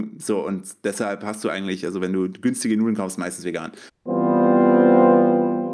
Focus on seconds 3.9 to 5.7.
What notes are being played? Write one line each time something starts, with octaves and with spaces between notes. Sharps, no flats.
E3 G3 B3 C4 F4 C5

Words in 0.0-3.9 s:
so, und deshalb hast du eigentlich, also wenn du günstige Nudeln kaufst, meistens vegan.